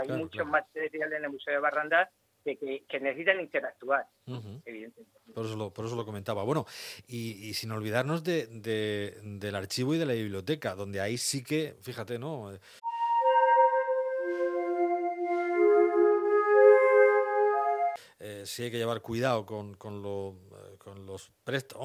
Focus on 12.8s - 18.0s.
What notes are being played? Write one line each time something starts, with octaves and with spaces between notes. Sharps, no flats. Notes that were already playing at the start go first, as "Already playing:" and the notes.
A#5
C5
C5
C5
F4
F5
F5
F4
G#4
G#4
G#4
C5
G#4
G#4
F5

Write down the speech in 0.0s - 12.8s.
Hay muchos materiales en el Museo de Barranda que, necesitan interactuar, evidentemente. Por eso, lo, por eso lo comentaba. Bueno, y, sin olvidarnos de, del archivo y de la biblioteca, donde ahí sí que, fíjate, ¿no?